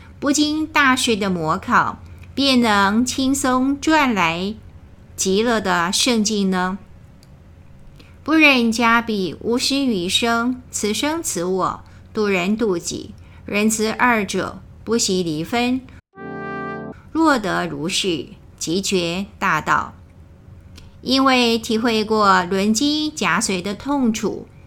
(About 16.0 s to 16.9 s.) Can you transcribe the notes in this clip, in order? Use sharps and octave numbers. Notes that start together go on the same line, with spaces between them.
F2 D3 A3 C4 G4